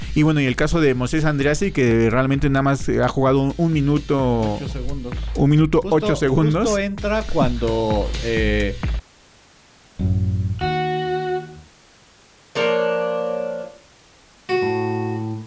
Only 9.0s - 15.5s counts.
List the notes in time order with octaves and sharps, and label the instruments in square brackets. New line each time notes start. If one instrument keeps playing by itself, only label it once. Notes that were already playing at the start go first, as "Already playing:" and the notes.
[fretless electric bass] A1 F#2
[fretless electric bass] D#2 [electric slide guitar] F#4
[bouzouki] F3 A#3 D4 C#5
[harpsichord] F#4
[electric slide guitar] A2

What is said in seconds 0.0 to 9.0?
Y bueno, y el caso de Moisés Andreassi que realmente nada más ha jugado un, un minuto, segundos. un minuto Justo- ocho segundos. Justo entra cuando eh,